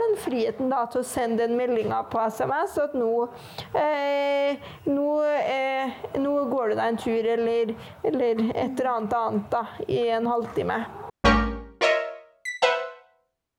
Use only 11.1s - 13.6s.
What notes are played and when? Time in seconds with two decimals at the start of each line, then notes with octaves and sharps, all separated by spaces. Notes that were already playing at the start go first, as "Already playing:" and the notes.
11.24 A1 G2 C#4 G4 A#4 C#6
11.81 F4 A#4 C#5 D#5 E5
12.45 B6
12.62 B4 C5 E5 F#5 A5